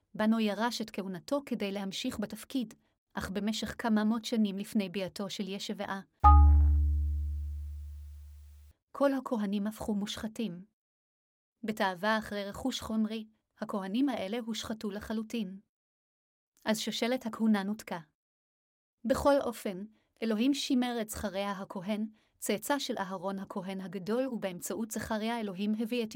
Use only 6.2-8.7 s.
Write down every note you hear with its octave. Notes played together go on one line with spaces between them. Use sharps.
D2 G#5 D#6